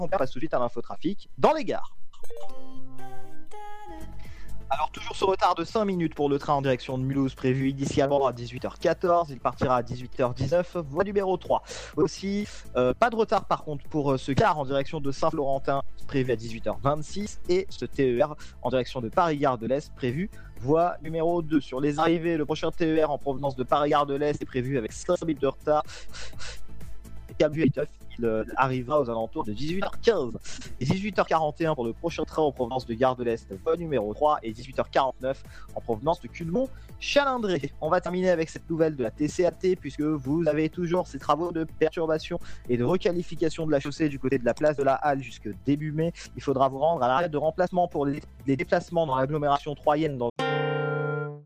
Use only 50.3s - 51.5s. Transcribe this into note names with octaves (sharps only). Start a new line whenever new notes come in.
D3 C4 A#4